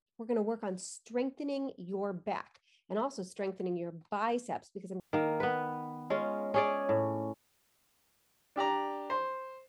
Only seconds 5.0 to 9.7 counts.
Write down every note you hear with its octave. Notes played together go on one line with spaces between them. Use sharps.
D#3 A#3
B3 B4
G#3 C#4 F4
C#4 G#4 D5
A2
D4 G4 D5 A#5
C5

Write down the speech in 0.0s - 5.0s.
We're going to work on strengthening your back and also strengthening your biceps because I'm